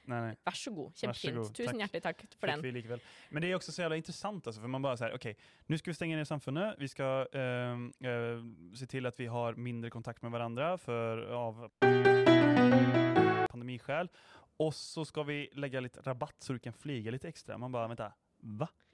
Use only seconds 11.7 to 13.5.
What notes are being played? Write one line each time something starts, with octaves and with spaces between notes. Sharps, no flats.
B2 G4
G4
B2 E4
D4
B3
B2 C4
E4
A2 E3 F#4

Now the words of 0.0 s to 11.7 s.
Nei, nei. Vær så god. Kjempefint. Tusen takk. hjertelig takk for den. Likevel. Men det er også så jævla interessant, altså, for man bare sier OK, nå skal vi stenge ned samfunnet. Vi skal uh, uh, se til at vi har mindre kontakt med hverandre for, av